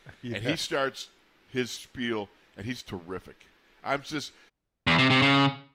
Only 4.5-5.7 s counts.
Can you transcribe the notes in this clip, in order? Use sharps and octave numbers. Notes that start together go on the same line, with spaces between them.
E2
C3
C3
C#3